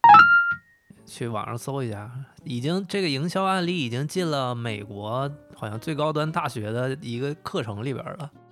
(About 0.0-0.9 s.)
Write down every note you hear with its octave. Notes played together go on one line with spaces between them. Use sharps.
A#5
G#5
E6
F6